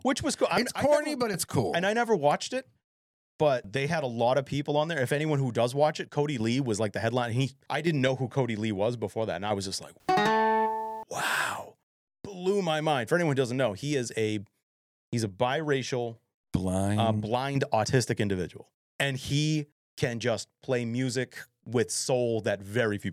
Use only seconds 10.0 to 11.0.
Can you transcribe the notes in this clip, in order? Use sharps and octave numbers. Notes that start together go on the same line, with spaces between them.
F#4
G#3
A3